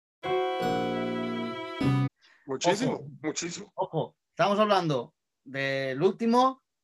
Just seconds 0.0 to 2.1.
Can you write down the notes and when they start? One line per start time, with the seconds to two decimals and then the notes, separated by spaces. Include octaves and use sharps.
0.23 E4 F#4 C5
0.60 A#1 F#5
1.81 C3 G3 B3 C#4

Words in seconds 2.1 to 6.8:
Muchísimo, muchísimo. Ojo, estamos hablando del último